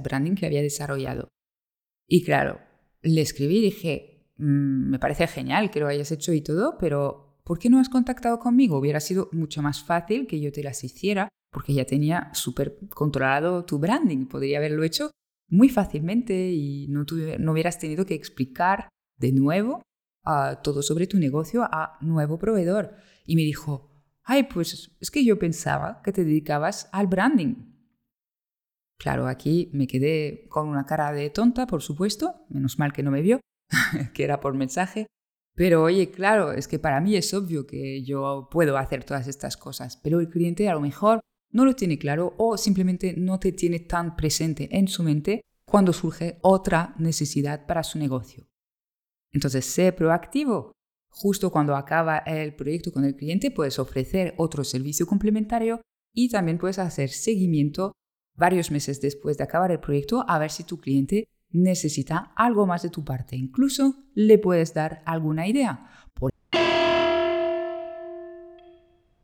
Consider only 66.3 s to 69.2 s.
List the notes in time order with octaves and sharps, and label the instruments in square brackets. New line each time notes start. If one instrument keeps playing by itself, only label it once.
[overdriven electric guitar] F4 E5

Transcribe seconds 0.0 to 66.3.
branding que había desarrollado. Y claro, le escribí y dije, mm, me parece genial que lo hayas hecho y todo, pero ¿por qué no has contactado conmigo? Hubiera sido mucho más fácil que yo te las hiciera porque ya tenía súper controlado tu branding. Podría haberlo hecho muy fácilmente y no, no hubieras tenido que explicar de nuevo todo sobre tu negocio a nuevo proveedor. Y me dijo, ay, pues es que yo pensaba que te dedicabas al branding. Claro, aquí me quedé con una cara de tonta, por supuesto, menos mal que no me vio, que era por mensaje. Pero oye, claro, es que para mí es obvio que yo puedo hacer todas estas cosas, pero el cliente a lo mejor no lo tiene claro o simplemente no te tiene tan presente en su mente cuando surge otra necesidad para su negocio. Entonces, sé proactivo. Justo cuando acaba el proyecto con el cliente, puedes ofrecer otro servicio complementario y también puedes hacer seguimiento varios meses después de acabar el proyecto a ver si tu cliente necesita algo más de tu parte. Incluso le puedes dar alguna idea. Por